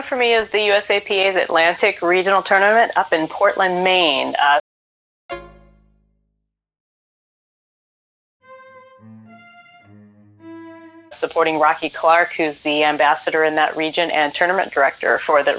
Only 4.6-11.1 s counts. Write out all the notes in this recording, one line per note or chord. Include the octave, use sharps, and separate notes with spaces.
G#1 F4 C#5 F5
C5
A2
F5
G#2
E4